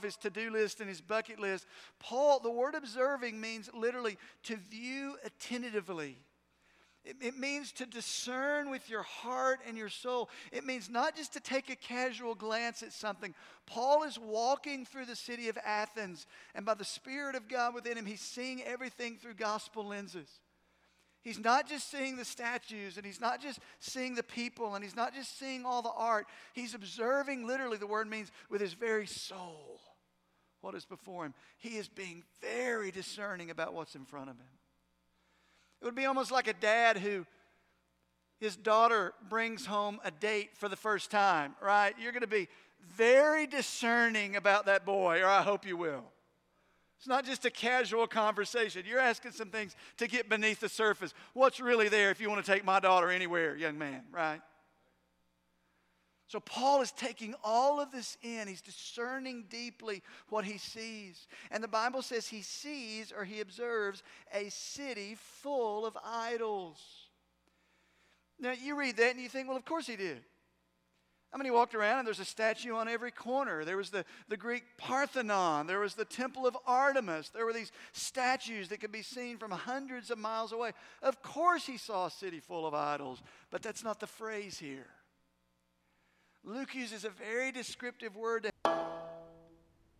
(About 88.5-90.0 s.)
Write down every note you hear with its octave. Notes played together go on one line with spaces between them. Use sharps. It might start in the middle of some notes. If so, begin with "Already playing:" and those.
E3